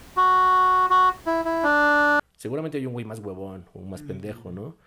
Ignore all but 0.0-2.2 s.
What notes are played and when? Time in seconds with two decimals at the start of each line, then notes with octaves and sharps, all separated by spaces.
0.17 F#4
0.90 F#4
1.26 E4
1.45 E4
1.63 D4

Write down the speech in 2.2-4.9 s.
seguramente hay un güey más huevón, o un más pendejo, ¿no?